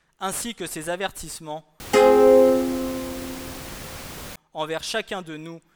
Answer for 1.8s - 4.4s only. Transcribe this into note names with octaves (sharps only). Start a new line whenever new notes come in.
C4 F4 G#4